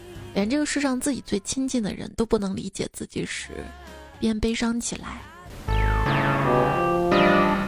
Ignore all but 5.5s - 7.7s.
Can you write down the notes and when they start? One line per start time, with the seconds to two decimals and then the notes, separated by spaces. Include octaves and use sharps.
5.68 G#1 A4
6.06 G1 A2 C#3
6.45 B2 G4
6.75 F3
7.12 A1 G3 D4 D#5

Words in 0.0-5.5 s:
连这个世上自己最亲近的人都不能理解自己时，便悲伤起来。”